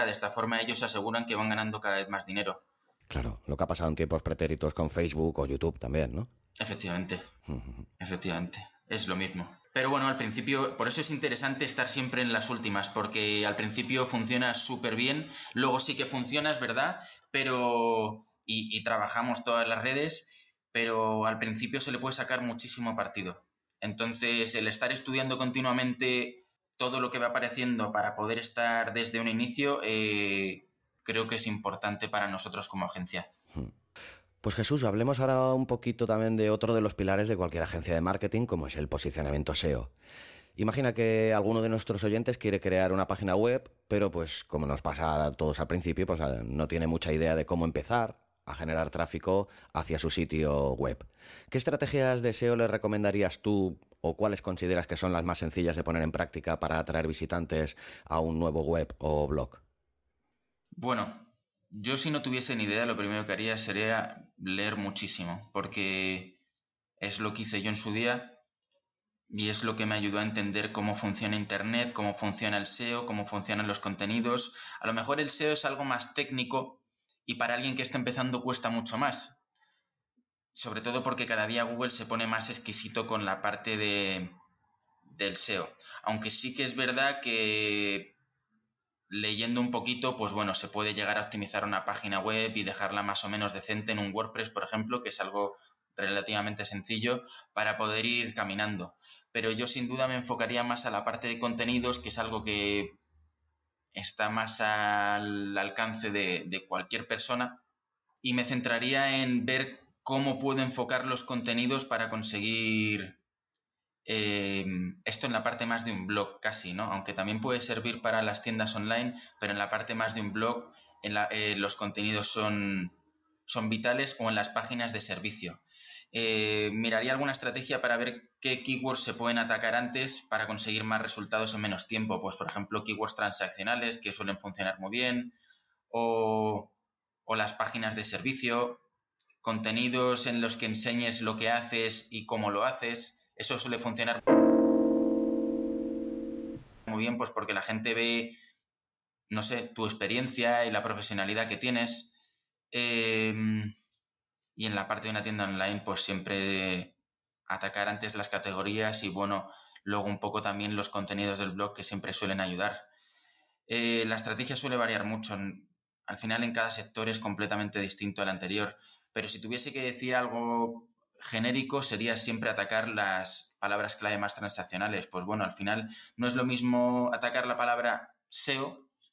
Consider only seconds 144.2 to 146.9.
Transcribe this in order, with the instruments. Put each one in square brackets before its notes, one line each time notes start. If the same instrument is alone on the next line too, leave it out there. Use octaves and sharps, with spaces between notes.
[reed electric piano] A#3 C#4 D#4 E4 A#4 C5